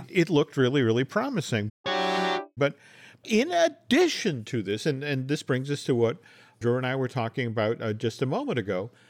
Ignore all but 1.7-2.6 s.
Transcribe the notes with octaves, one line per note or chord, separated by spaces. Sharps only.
D4 E4 F#4 G4 C#5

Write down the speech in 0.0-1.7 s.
It, it looked really, really promising.